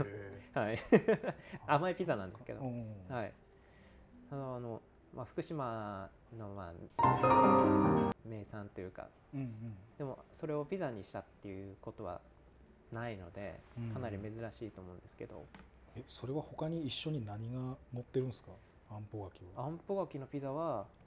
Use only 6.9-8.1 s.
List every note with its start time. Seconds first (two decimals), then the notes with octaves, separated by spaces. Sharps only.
6.99 A#5
7.03 C2 A5 C6
7.23 C4 D#6
7.30 A#5 D6
7.44 G2
7.64 D#4
7.84 D#2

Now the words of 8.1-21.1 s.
名産というか。うんうん。でもそれをピザにしたっていうことはないのでうん。かなり珍しいと思うんですけど、えそれは他に一緒に何が乗ってるんですか？あんぽ柿は。あんぽ柿のピザは